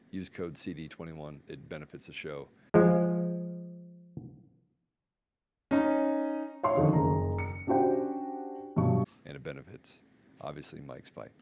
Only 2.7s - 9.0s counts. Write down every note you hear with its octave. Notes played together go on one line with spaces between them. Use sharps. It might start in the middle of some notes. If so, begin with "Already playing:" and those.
F3 G#3
C#4 D#4
C#5 E5 F5 C6 C#6
F2 D3 D#3 C#4 D4
F#1 A#5
C#7
C#4 D4 F#4 G4 C5 G5
G2 B2 F#3 C#6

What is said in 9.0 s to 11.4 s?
and it benefits obviously Mike's fight.